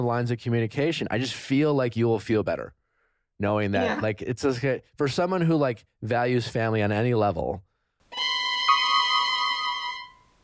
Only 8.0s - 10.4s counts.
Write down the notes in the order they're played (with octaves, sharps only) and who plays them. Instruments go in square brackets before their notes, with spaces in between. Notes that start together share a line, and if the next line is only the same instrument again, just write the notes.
[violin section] B5 C6
[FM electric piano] C#6 D#6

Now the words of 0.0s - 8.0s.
the lines of communication. I just feel like you will feel better knowing that Yeah. like it's a, for someone who like values family on any level.